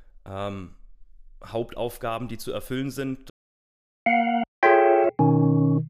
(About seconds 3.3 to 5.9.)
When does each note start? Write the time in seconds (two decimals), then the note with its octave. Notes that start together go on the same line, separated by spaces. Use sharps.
4.06 A#3 F5 F#5
4.63 F4 G#4 A4 C#5 E5 G5
5.19 B2 D#3 C#4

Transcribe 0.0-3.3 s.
ähm, Hauptaufgaben, die zu erfüllen sind.